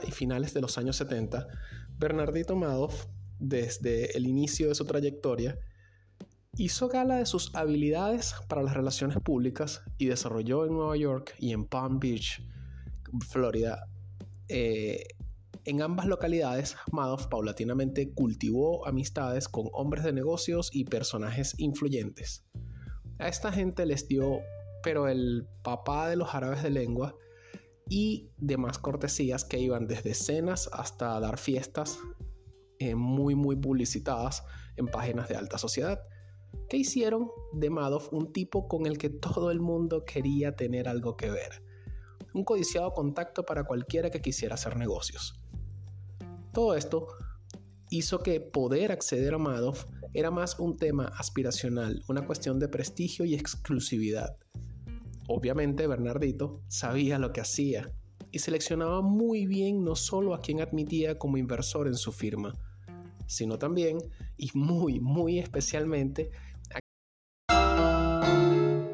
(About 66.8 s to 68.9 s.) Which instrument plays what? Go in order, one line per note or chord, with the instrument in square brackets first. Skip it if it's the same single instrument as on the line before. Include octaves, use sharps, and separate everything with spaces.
[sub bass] C2 [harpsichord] G3 A#3 [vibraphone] E4 [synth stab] F5 E6
[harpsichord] E3
[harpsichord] G#2 F4 A5 [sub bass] D3
[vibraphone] G#4 D#5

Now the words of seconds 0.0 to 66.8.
y finales de los años 70, Bernardito Madoff, desde el inicio de su trayectoria, Hizo gala de sus habilidades para las relaciones públicas y desarrolló en Nueva York y en Palm Beach, Florida. Eh, en ambas localidades, Madoff paulatinamente cultivó amistades con hombres de negocios y personajes influyentes. A esta gente les dio, pero el papá de los árabes de lengua y demás cortesías que iban desde cenas hasta dar fiestas eh, muy muy publicitadas en páginas de alta sociedad que hicieron de Madoff un tipo con el que todo el mundo quería tener algo que ver. Un codiciado contacto para cualquiera que quisiera hacer negocios. Todo esto hizo que poder acceder a Madoff era más un tema aspiracional, una cuestión de prestigio y exclusividad. Obviamente Bernardito sabía lo que hacía y seleccionaba muy bien no solo a quien admitía como inversor en su firma, sino también y muy, muy especialmente a